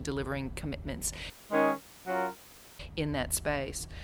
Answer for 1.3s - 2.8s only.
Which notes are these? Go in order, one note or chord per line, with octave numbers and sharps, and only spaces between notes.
D#3 G#3 C#4
F#3 C#4 F4 A#4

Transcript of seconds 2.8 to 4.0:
in that space.